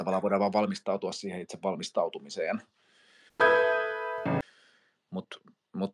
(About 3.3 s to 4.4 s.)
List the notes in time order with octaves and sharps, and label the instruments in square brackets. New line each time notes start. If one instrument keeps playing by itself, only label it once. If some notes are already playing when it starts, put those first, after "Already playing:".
[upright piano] A4 B4 E5 D#6 G6 G#6
A1 C#3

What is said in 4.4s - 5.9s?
Mutta mut